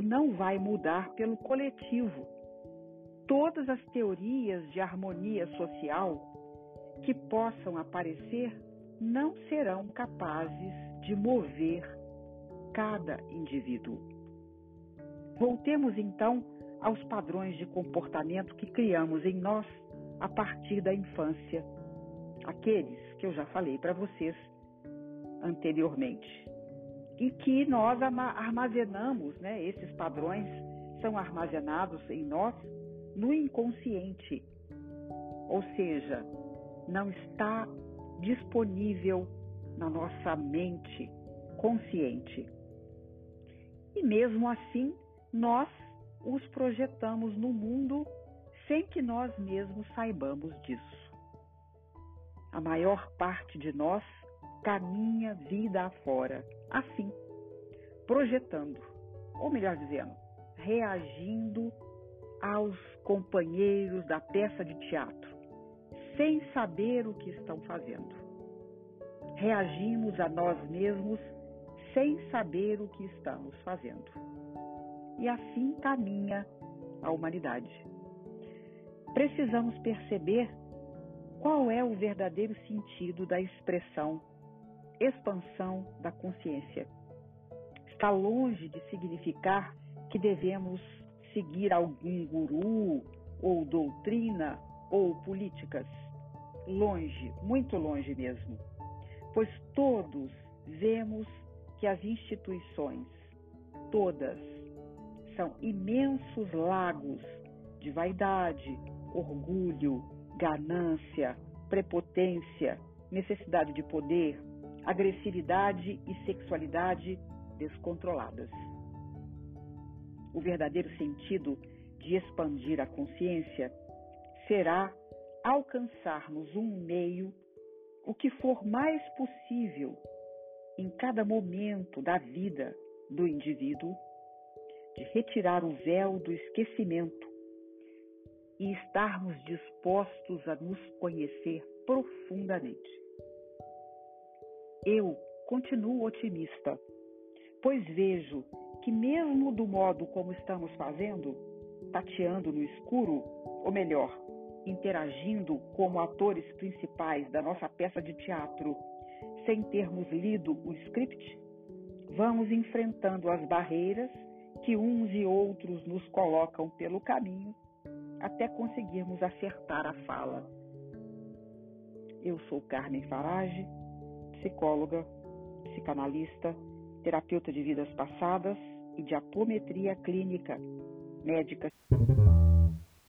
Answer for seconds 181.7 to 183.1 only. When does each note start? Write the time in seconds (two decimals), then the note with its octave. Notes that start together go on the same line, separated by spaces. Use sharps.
181.91 B2
182.00 A#2
182.09 C3
182.17 G#2
182.26 E2